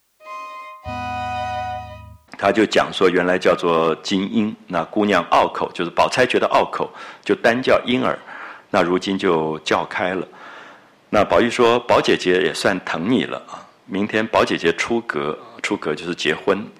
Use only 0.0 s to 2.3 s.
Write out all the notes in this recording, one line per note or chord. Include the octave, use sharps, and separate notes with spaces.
D#5 C6
D#2 G#2 B3 D#5 F#5 B5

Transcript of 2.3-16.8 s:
他就讲说，原来叫做金英，那姑娘拗口，就是宝钗觉得拗口，就单叫婴儿，那如今就叫开了。那宝玉说，宝姐姐也算疼你了啊，明天宝姐姐出阁，出阁就是结婚